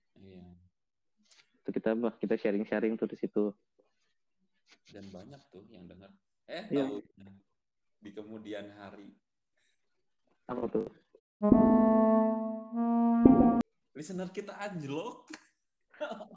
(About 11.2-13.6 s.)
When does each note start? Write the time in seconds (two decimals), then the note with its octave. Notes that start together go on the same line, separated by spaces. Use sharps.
11.43 G#3
11.51 A3 B3
12.68 A#3
13.25 C4
13.40 B3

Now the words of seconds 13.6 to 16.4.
listener kita anjlok.